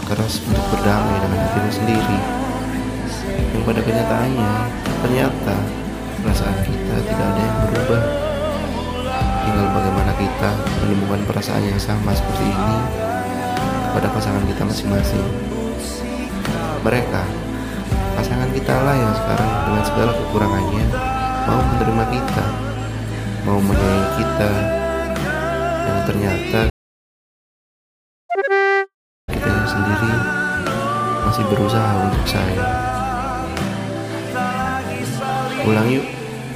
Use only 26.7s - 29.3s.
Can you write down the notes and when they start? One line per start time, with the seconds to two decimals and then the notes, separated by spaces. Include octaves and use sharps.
28.30 F5
28.36 G4
28.43 C#5
28.49 G4